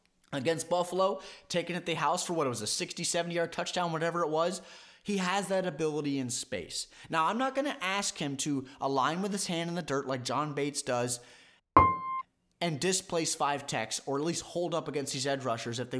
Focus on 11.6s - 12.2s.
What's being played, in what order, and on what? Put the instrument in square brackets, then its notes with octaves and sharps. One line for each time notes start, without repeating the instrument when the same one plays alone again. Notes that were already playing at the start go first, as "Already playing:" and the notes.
[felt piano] C6